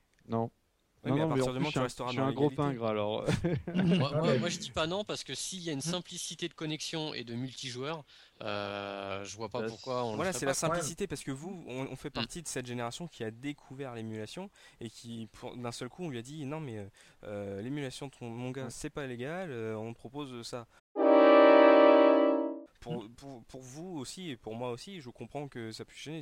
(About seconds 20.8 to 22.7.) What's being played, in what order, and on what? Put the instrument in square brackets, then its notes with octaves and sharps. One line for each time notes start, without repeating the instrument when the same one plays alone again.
[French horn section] C#4 D#4 E4 G4 A#4 D5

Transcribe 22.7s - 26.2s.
Pour, pour, pour vous aussi et pour moi aussi, je comprends que ça puisse gêner,